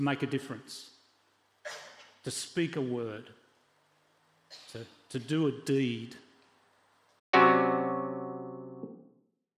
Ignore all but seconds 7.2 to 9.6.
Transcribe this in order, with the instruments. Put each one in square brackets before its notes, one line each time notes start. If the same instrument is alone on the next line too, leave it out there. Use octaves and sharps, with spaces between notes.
[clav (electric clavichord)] C3 F#3 C#4 F#4 D5